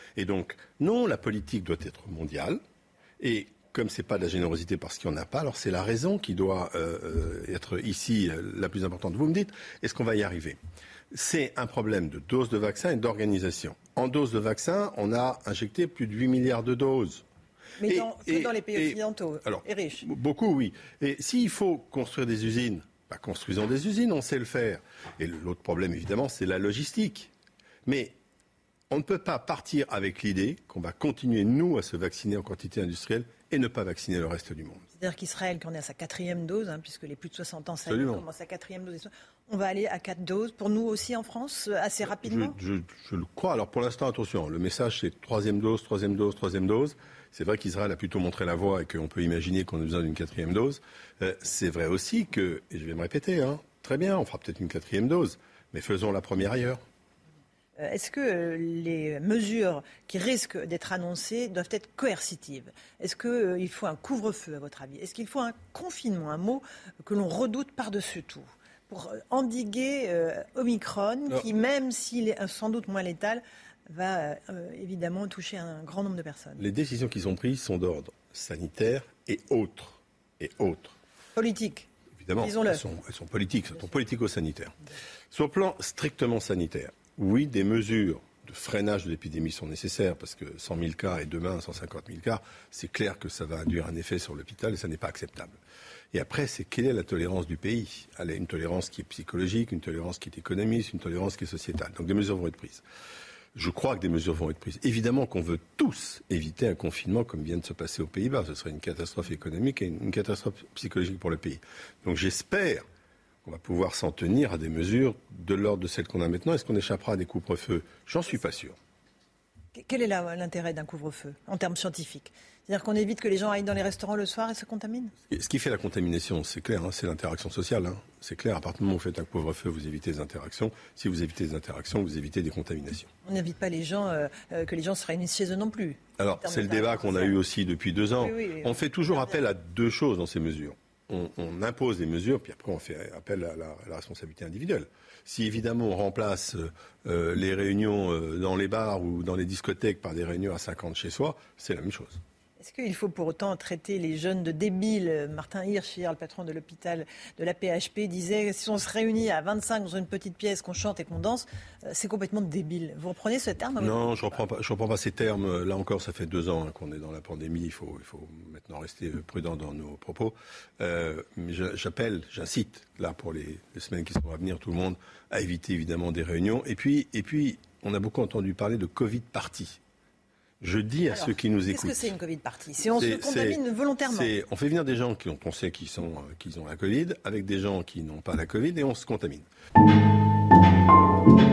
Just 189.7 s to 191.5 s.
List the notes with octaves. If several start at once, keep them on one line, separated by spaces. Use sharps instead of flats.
G#2 D#3 A3 A5
F#2 E3 C4 A5
C6
C#3 F#3 A3 C4